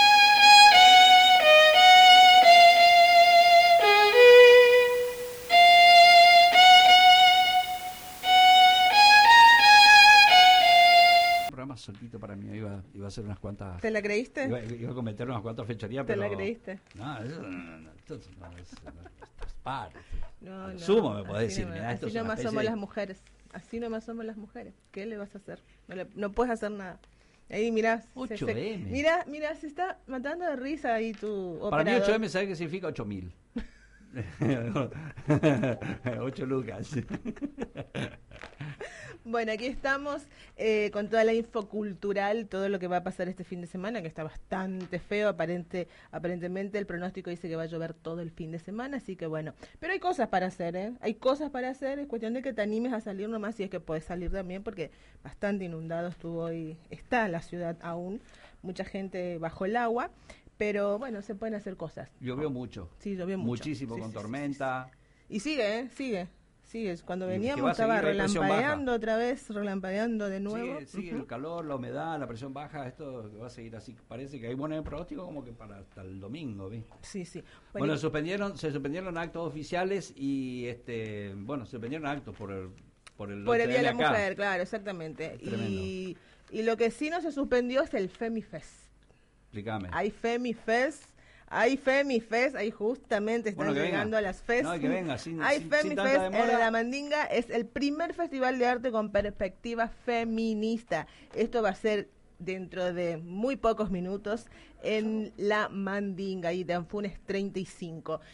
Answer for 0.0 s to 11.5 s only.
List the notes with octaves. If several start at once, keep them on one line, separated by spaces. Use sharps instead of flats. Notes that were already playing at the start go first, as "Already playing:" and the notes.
Already playing: G#5
G#5
F#5
D#5
F#5
F5
F5
G#4
B4
F5
F#5
F#5
F#5
G#5
A#5
G#5
F#5
F5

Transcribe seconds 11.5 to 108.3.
programas solito para mí, iba, iba a hacer unas cuantas, ¿Te la creíste? iba, iba a cometer unas cuantas fechorías, ¿Te pero... la creíste? No, eso no, no, no, esto no, es- esto es paro. No, no. sumo me podés decir, mirá, esto así nomás somos de- las mujeres. Así nomás somos las mujeres. ¿Qué le vas a hacer? No, le- no puedes hacer nada. Ahí mirá. se- 8M. Mira, mira, se está matando de risa ahí tu Para mí operador. 8M, ¿sabes qué significa 8000? 8 lucas. Bueno, aquí estamos eh, con toda la info cultural, todo lo que va a pasar este fin de semana, que está bastante feo. Aparente, aparentemente el pronóstico dice que va a llover todo el fin de semana, así que bueno. Pero hay cosas para hacer, ¿eh? Hay cosas para hacer, es cuestión de que te animes a salir nomás, si es que puedes salir también, porque bastante inundado estuvo hoy, está la ciudad aún, mucha gente bajo el agua, pero bueno, se pueden hacer cosas. Llovió mucho. Sí, llovió mucho. Muchísimo, Sí, con sí, sí, tormenta. Y sigue, ¿eh? Sigue. Sigue. Cuando veníamos estaba relampagueando otra vez, relampagueando de nuevo. Sigue, sigue el calor, la humedad, la presión baja, esto va a seguir así. Parece que hay buen pronóstico como que para hasta el domingo, ¿viste? Sí, sí. Bueno, Bueno, suspendieron, se suspendieron actos oficiales y este, bueno, se suspendieron actos por el por el por el Día de la 8M acá. Mujer, claro, exactamente. Y, y lo que sí no se suspendió es el Femifest. Explícame. Hay Femifest. Hay Femifest, ahí justamente están Bueno, que venga. llegando a las fest. No, que venga, sin- Hay sin- Femifest en La Mandinga, es el primer festival de arte con perspectiva feminista. Esto va a ser dentro de muy pocos minutos en La Mandinga y de Anfunes 35.